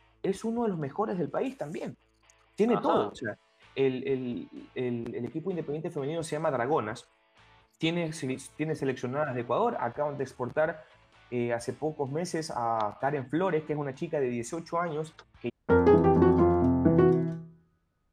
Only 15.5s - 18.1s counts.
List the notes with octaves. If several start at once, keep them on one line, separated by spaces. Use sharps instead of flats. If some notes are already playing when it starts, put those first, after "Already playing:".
F2 A#4
G#4
E3
G4
F2
F#4
F2 F4
C3
E3
F#4